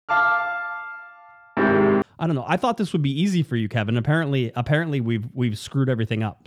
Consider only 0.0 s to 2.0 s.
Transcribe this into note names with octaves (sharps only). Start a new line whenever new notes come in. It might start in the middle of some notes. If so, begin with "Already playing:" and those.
F5 A5 D6 F6
G#2 C3 D#3 G3 C4 E4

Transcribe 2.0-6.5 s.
I don't know. I thought this would be easy for you, Kevin. Apparently, apparently we've we've screwed everything up.